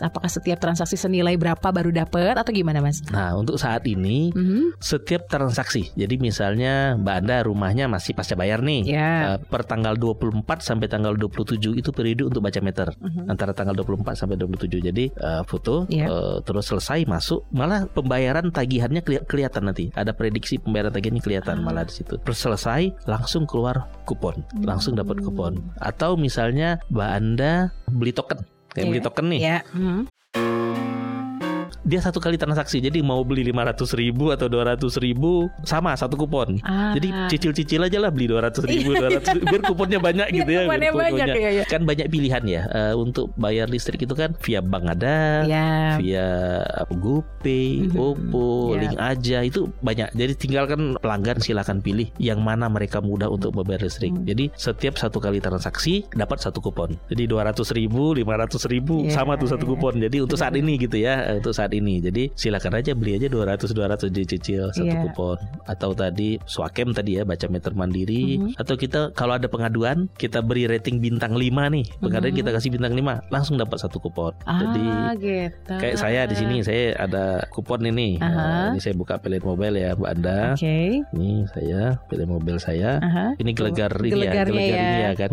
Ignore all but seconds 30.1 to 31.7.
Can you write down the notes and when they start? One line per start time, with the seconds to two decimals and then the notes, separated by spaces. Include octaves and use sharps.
30.35 A#2 A#3 F4 C#5
30.74 C4
31.41 F3 D#4 C#5